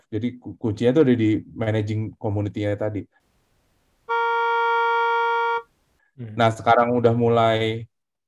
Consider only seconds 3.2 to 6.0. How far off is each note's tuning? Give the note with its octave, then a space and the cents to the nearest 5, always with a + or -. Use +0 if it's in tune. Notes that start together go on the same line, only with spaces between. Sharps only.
A#4 +0 C#6 +45